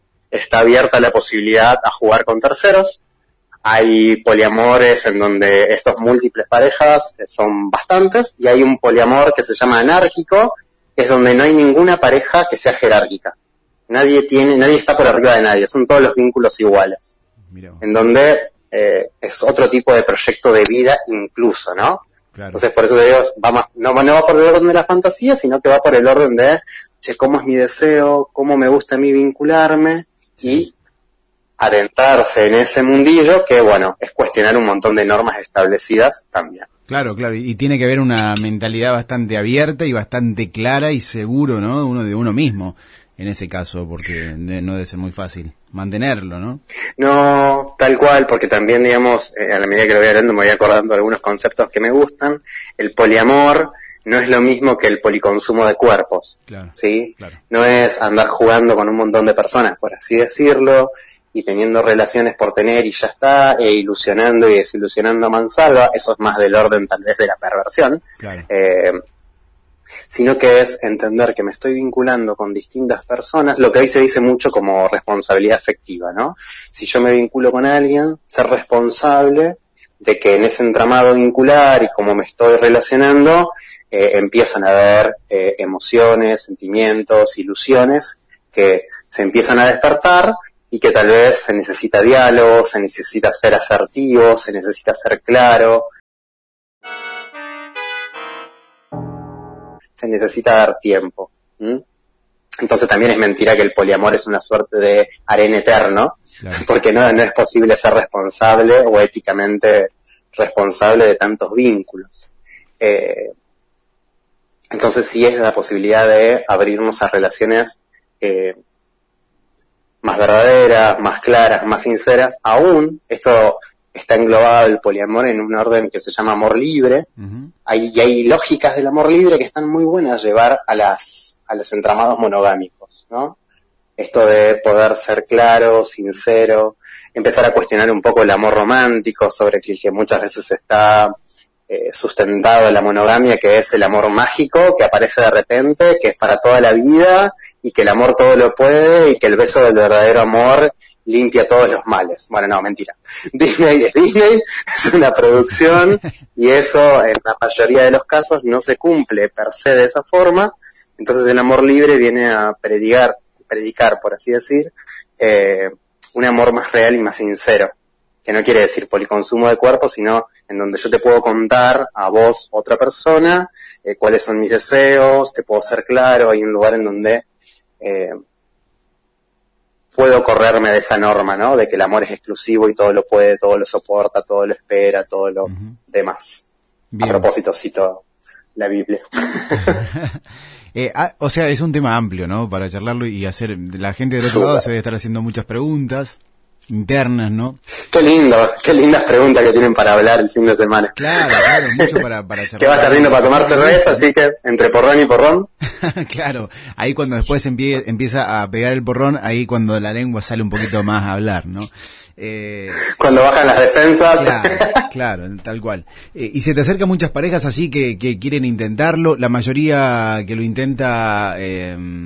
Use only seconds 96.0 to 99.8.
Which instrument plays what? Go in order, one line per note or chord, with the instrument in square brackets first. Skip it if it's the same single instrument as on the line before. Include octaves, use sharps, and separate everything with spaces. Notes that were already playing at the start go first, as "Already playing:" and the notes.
[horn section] G#2 A3 A#3 E4 F#5
D4 D#4
G#4 B4
D#3 E3 A#3 C4
[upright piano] B1 E2 D4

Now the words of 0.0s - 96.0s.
está abierta la posibilidad a jugar con terceros. Hay poliamores en donde estos múltiples parejas son bastantes, y hay un poliamor que se llama anárquico, que es donde no hay ninguna pareja que sea jerárquica. Nadie tiene, nadie está por arriba de nadie, son todos los vínculos iguales. En donde eh, es otro tipo de proyecto de vida incluso, ¿no? Entonces, por eso te digo, va no, va por el orden de la fantasía, sino que va por el orden de, che, cómo es mi deseo, cómo me gusta a mí vincularme y adentrarse en ese mundillo que, bueno, es cuestionar un montón de normas establecidas también. Claro, claro, y tiene que haber una mentalidad bastante abierta y bastante clara y seguro, ¿no? Uno de uno mismo. En ese caso, porque no debe ser muy fácil mantenerlo, ¿no? No, tal cual, porque también, digamos, eh, a la medida que lo voy hablando me voy acordando de algunos conceptos que me gustan. El poliamor no es lo mismo que el policonsumo de cuerpos, claro, ¿sí? No es andar jugando con un montón de personas, por así decirlo, y teniendo relaciones por tener y ya está, e ilusionando y desilusionando a mansalva, eso es más del orden tal vez de la perversión. Claro. Eh, sino que es entender que me estoy vinculando con distintas personas, lo que hoy se dice mucho como responsabilidad afectiva, ¿no? Si yo me vinculo con alguien, ser responsable de que en ese entramado vincular y cómo me estoy relacionando, eh, empiezan a haber eh, emociones, sentimientos, ilusiones que se empiezan a despertar y que tal vez se necesita diálogo, se necesita ser asertivo, se necesita ser claro,